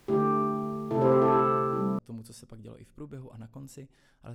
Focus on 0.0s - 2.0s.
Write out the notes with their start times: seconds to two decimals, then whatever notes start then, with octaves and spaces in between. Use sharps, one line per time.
0.08 D3 A3 E4 G4
0.91 C3 A3 C4 E4 A4
1.01 G4 C5
1.11 G4
1.22 E4 A4
1.32 G4
1.73 G3 E4